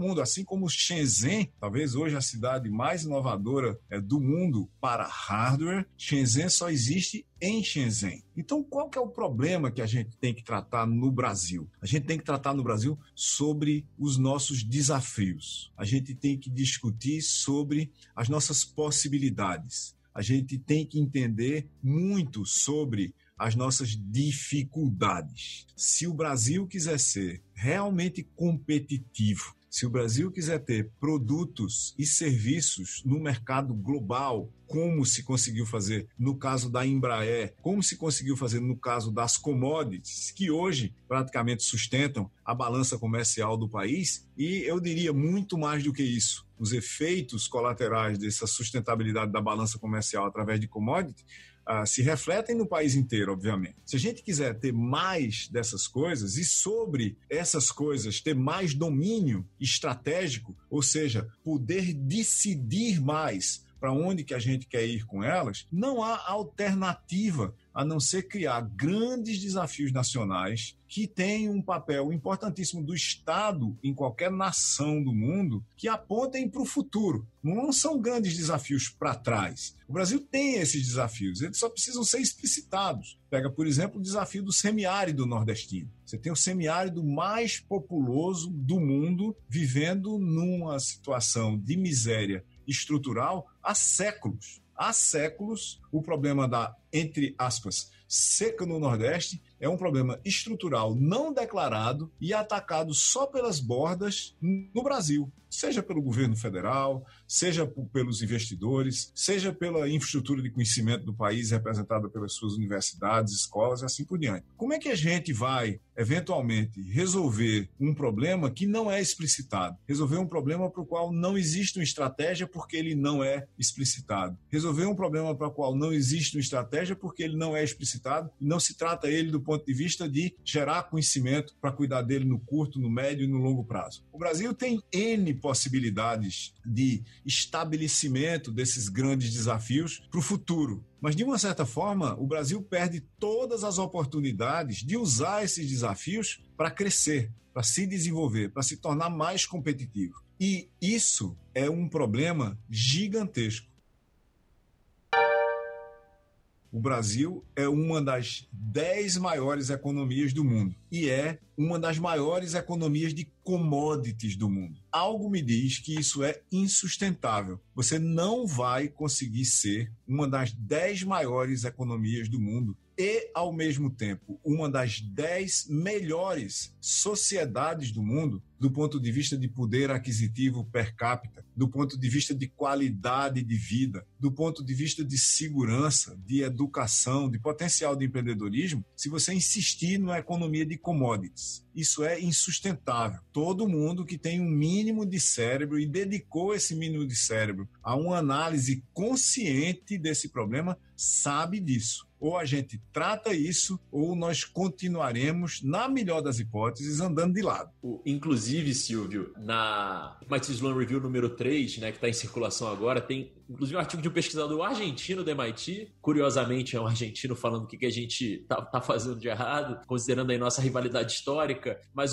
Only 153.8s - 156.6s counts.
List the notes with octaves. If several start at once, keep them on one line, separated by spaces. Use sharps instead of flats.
A#4 D5 G5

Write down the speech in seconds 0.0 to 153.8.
mundo. Assim como Shenzhen, talvez hoje a cidade mais inovadora é, do mundo para hardware, Shenzhen só existe em Shenzhen. Então, qual que é o problema que a gente tem que tratar no Brasil? A gente tem que tratar no Brasil sobre os nossos desafios. A gente tem que discutir sobre as nossas possibilidades. A gente tem que entender muito sobre as nossas dificuldades. Se o Brasil quiser ser realmente competitivo, se o Brasil quiser ter produtos e serviços no mercado global, como se conseguiu fazer no caso da Embraer, como se conseguiu fazer no caso das commodities, que hoje praticamente sustentam a balança comercial do país, e eu diria muito mais do que isso. Os efeitos colaterais dessa sustentabilidade da balança comercial através de commodities uh, se refletem no país inteiro, obviamente. Se a gente quiser ter mais dessas coisas e sobre essas coisas ter mais domínio estratégico, ou seja, poder decidir mais para onde que a gente quer ir com elas, não há alternativa a não ser criar grandes desafios nacionais que têm um papel importantíssimo do Estado em qualquer nação do mundo que apontem para o futuro. Não são grandes desafios para trás. O Brasil tem esses desafios, eles só precisam ser explicitados. Pega, por exemplo, o desafio do semiárido nordestino. Você tem o semiárido mais populoso do mundo vivendo numa situação de miséria estrutural há séculos. Há séculos, o problema da, entre aspas, seca no Nordeste é um problema estrutural não declarado e atacado só pelas bordas no Brasil, seja pelo governo federal, seja pelos investidores, seja pela infraestrutura de conhecimento do país representada pelas suas universidades, escolas e assim por diante. Como é que a gente vai, eventualmente, resolver um problema que não é explicitado? Resolver um problema para o qual não existe uma estratégia porque ele não é explicitado. Resolver um problema para o qual não existe uma estratégia porque ele não é explicitado e não se trata ele do ponto de vista de gerar conhecimento para cuidar dele no curto, no médio e no longo prazo. O Brasil tem N possibilidades de estabelecimento desses grandes desafios para o futuro. Mas, de uma certa forma, o Brasil perde todas as oportunidades de usar esses desafios para crescer, para se desenvolver, para se tornar mais competitivo. E isso é um problema gigantesco.